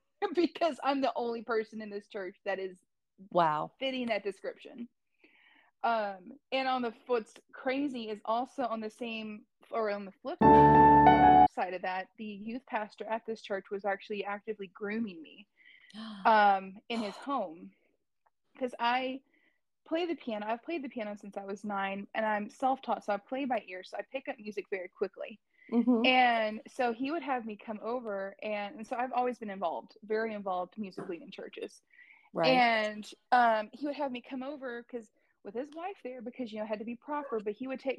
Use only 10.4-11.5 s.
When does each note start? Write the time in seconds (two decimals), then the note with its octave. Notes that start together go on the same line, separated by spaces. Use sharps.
10.41 D2 D3 A3 A5
10.75 A5
11.06 F#5
11.23 G#5